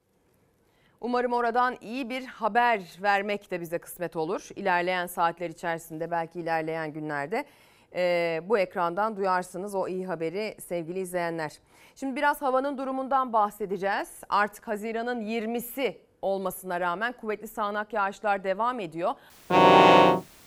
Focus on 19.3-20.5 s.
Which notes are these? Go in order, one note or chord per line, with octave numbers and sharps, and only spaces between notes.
G2 C3 D#3 F3 F#3